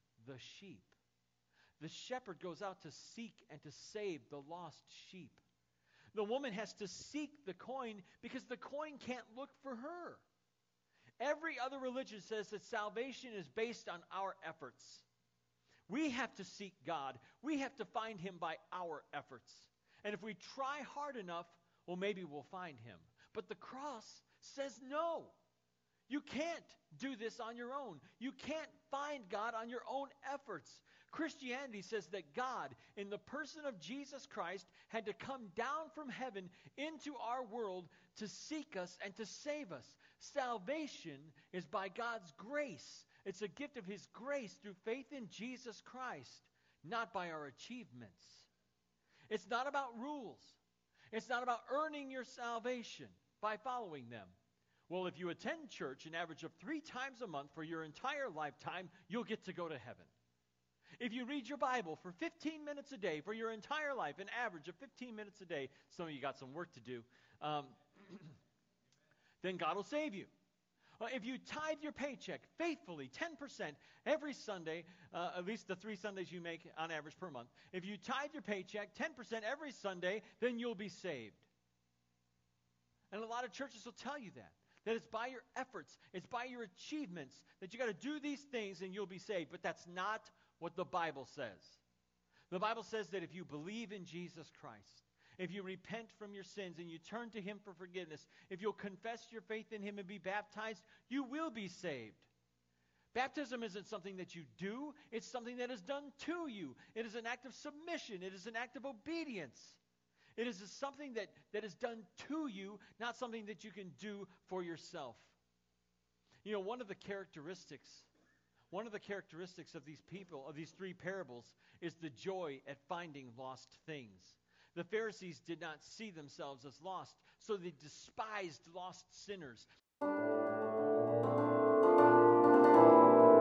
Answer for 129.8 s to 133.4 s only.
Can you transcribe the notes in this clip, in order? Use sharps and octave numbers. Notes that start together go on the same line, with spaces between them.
G3 D4
A2
A2
A2
A3
D3
A#2
A#2
A3 C4
A2 D4
A3
A3
F3 A#3 F4
A#2 D4
C3
A#3
C3 D4
C4
C3 D4
A#2 E3 E4
A#2
G3
A2